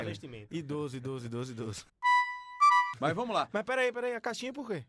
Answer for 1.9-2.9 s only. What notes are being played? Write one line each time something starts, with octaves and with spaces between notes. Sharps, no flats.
B5
D6
B5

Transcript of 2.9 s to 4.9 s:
Mas vamos lá. Mas peraí, peraí, a caixinha por quê?